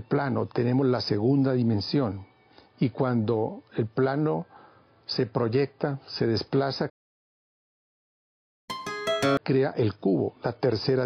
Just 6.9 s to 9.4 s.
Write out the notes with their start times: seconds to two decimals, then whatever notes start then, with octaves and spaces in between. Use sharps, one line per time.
8.70 C6
8.86 G#4
9.07 E5
9.22 C#3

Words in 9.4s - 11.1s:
crea el cubo, la tercera